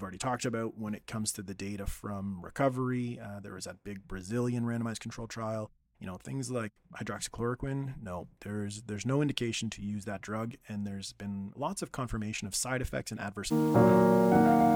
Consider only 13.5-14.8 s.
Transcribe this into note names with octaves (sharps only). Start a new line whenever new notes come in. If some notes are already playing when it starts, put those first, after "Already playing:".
Already playing: D#3 A#3
A#2 F#3 A#3
D#3 A#3 F#5
F5
F5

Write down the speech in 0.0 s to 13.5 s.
already talked about when it comes to the data from recovery, uh, there was that big Brazilian randomized control trial. You know, things like hydroxychloroquine, no, there's there's no indication to use that drug, and there's been lots of confirmation of side effects and adverse